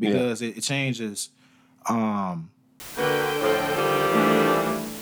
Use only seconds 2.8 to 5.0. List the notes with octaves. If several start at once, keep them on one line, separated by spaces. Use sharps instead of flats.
D3 A#3 F#4 B4 G5
A2 F3
D#3 F3 G3
E3 A3 D4